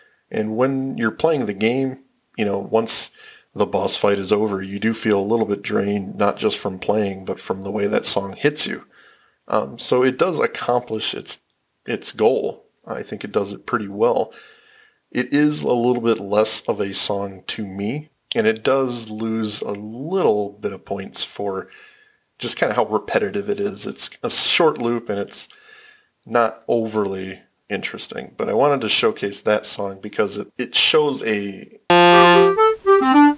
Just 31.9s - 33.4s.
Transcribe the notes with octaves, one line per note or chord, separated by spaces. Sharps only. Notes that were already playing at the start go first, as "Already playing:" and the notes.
Already playing: F3
G4
F4
G4
A4
G4
C4
D4